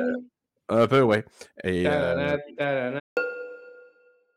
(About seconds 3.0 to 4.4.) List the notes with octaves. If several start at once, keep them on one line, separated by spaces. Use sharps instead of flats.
B4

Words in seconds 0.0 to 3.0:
là. Un peu, ouais. Et, euh,